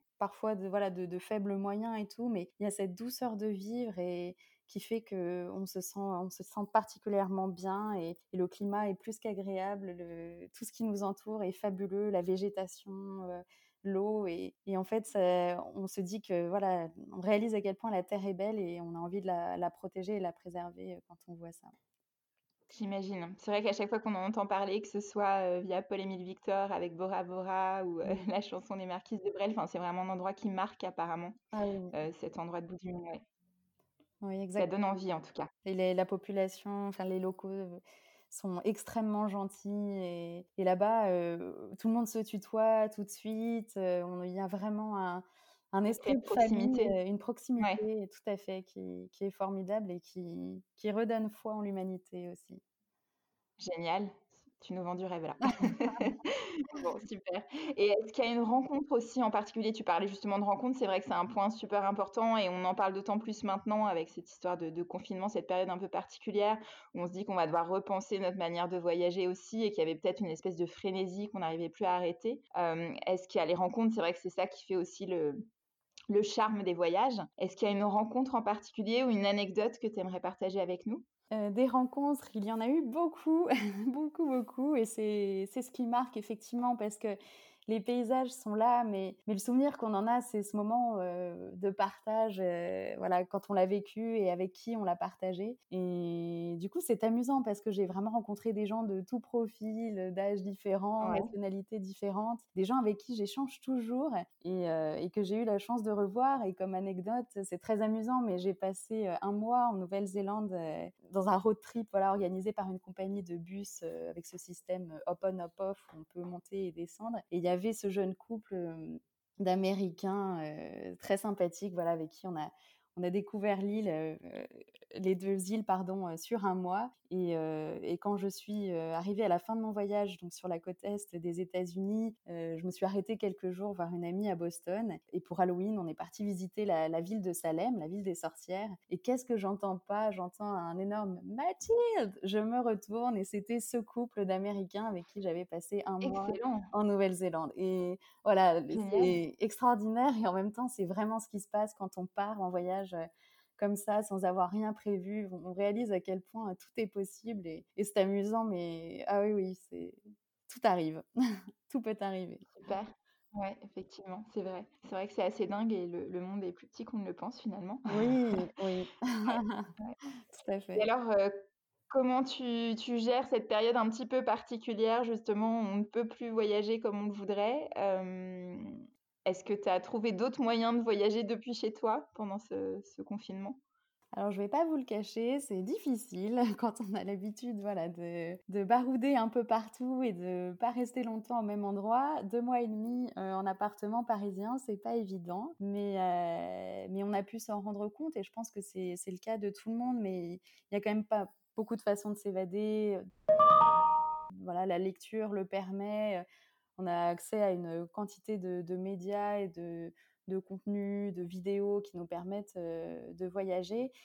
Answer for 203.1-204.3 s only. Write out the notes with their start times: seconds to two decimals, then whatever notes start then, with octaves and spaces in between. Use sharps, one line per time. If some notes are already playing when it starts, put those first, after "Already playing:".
203.29 D#5
203.39 D6
203.50 D#6
203.61 A#5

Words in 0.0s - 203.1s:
parfois de, voilà, de, faibles moyens et tout, mais il y a cette douceur de vivre et qui fait que on se sent, on se sent particulièrement bien et le climat est plus qu'agréable. Tout ce qui nous entoure est fabuleux, la végétation l'eau et, en fait on se dit que voilà on réalise à quel point la terre est belle et on a envie de la, protéger et la préserver euh, quand on voit ça. J'imagine. C'est vrai qu'à chaque fois qu'on en entend parler, que ce soit euh, via Paul-Émile Victor avec Bora Bora ou euh, la chanson des Marquises de Brel, c'est vraiment un endroit qui marque apparemment ah cet endroit de bout du monde. Oui, exactement. Ça donne envie en tout cas. Et la population, enfin les locaux sont extrêmement gentils et, là-bas euh, tout le monde se tutoie tout de suite. Euh, il y a vraiment un, un esprit de proximité, famille, euh, une proximité tout à fait qui, qui, est formidable et qui, qui redonne foi en l'humanité aussi. Génial. Tu nous vends du rêve là. bon, super. Et est-ce qu'il y a une rencontre aussi en particulier? Tu parlais justement de rencontre, c'est vrai que c'est un point super important et on en parle d'autant plus maintenant avec cette histoire de, confinement, cette période un peu particulière où on se dit qu'on va devoir repenser notre manière de voyager aussi et qu'il y avait peut-être une espèce de frénésie qu'on n'arrivait plus à arrêter. Euh, est-ce qu'il y a les rencontres? C'est vrai que c'est ça qui fait aussi le, le charme des voyages. Est-ce qu'il y a une rencontre en particulier ou une anecdote que tu aimerais partager avec nous? Euh, des rencontres, il y en a eu beaucoup, beaucoup, beaucoup, et c'est ce qui marque effectivement parce que les paysages sont là, mais, mais le souvenir qu'on en a, c'est ce moment euh, de partage, euh, voilà, quand on l'a vécu et avec qui on l'a partagé. Et du coup, c'est amusant parce que j'ai vraiment rencontré des gens de tout profil, d'âges différents, nationalités différentes, des gens avec qui j'échange toujours et, euh, et que j'ai eu la chance de revoir. Et comme anecdote, c'est très amusant, mais j'ai passé un mois en Nouvelle-Zélande dans un road trip, voilà, organisé par une compagnie de bus avec ce système open up off où on peut monter et descendre. Et il y avait ce jeune couple euh, d'Américains euh, très sympathiques, voilà, avec qui on a on a découvert l'île, euh, les deux îles, pardon, sur un mois. Et, et, quand je suis arrivée à la fin de mon voyage, donc sur la côte est des États-Unis, je me suis arrêtée quelques jours voir une amie à Boston. Et pour Halloween, on est parti visiter la, la ville de Salem, la ville des sorcières. Et qu'est-ce que j'entends pas? J'entends un énorme Mathilde. Je me retourne et c'était ce couple d'Américains avec qui j'avais passé un mois en Nouvelle-Zélande. Et voilà, c'est extraordinaire et en même temps, c'est vraiment ce qui se passe quand on part en voyage euh, comme ça, sans avoir rien prévu. On réalise à quel point tout est possible et, c'est amusant, mais ah oui, oui, c'est tout arrive. tout peut arriver. Super. Ouais, effectivement, c'est vrai. C'est vrai que c'est assez dingue et le, monde est plus petit qu'on ne le pense finalement. Oui, oui. Tout à fait. Et alors, euh, comment tu, tu, gères cette période un petit peu particulière, justement, on ne peut plus voyager comme on le voudrait euh, est-ce que tu as trouvé d'autres moyens de voyager depuis chez toi pendant ce, confinement? Alors je vais pas vous le cacher, c'est difficile quand on a l'habitude voilà de, barouder un peu partout et de pas rester longtemps au même endroit. Deux mois et demi euh, en appartement parisien, c'est pas évident, mais euh, mais on a pu s'en rendre compte et je pense que c'est le cas de tout le monde. Mais il y a quand même pas beaucoup de façons de s'évader.